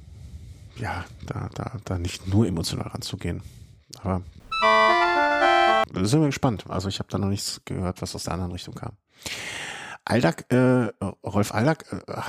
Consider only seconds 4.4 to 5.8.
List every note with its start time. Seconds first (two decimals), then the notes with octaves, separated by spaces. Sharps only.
4.52 E6
4.62 A3 B5 D6
4.89 F4
5.01 F5 A5
5.15 D4
5.30 F5
5.40 F4 E5 G5
5.67 A3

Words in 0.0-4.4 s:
ja, da, da, da nicht nur emotional ranzugehen. Aber